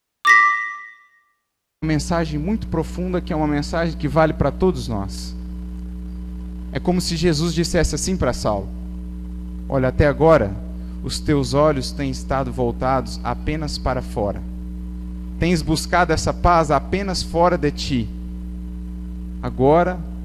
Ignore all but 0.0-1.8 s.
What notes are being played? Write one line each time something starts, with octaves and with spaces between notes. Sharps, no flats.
D6 A#6 B6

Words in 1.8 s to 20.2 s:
mensagem muito profunda que é uma mensagem que vale para todos nós. É como se Jesus dissesse assim para Saulo: Olha, até agora os teus olhos têm estado voltados apenas para fora. Tens buscado essa paz apenas fora de ti. Agora,